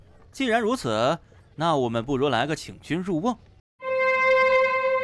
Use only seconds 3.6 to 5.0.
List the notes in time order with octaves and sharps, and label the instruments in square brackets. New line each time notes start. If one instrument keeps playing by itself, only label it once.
[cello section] C5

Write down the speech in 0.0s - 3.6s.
既然如此，那我们不如来个请君入瓮，